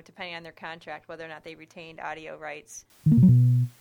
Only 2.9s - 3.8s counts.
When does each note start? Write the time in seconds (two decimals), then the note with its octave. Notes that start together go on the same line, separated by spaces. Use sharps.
3.06 D#3
3.12 A#3
3.17 B2
3.23 F#3
3.28 B2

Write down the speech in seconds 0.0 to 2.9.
depending on their contract whether or not they retained audio rights?